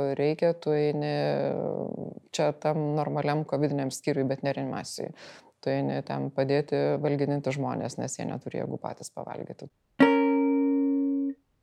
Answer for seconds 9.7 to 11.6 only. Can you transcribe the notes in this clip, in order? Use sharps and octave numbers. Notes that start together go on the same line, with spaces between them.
C#4 A#4